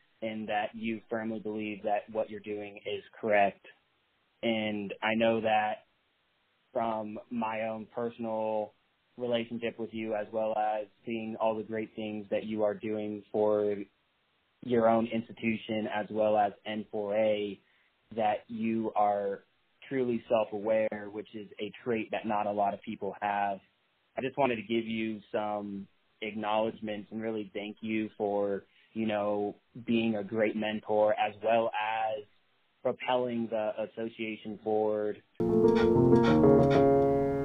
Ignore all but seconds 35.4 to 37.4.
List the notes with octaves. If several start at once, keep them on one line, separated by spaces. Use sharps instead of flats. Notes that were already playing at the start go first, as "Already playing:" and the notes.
Already playing: A#2 F3 A4
A3
A#3
F2
C3
A#3
D#2
C#3
C#3
C#3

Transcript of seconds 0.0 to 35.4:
and that you firmly believe that what you're doing is correct and I know that from my own personal relationship with you as well as seeing all the great things that you are doing for your own institution as well as N4A that you are truly self-aware, which is a trait that not a lot of people have. I just wanted to give you some acknowledgments and really thank you for, you know, being a great mentor as well as propelling the association board,